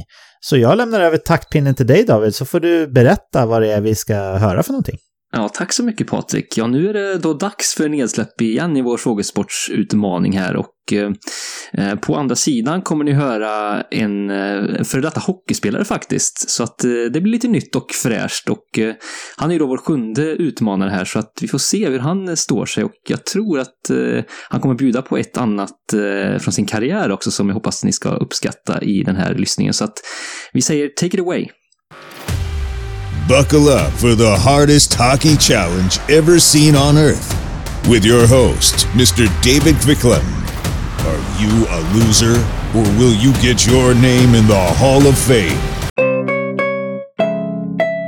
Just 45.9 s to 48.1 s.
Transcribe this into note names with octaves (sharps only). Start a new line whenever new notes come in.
C2 C3 G3 C5
C#5
C#5
F2 C#3 F3 G#3 E5
E5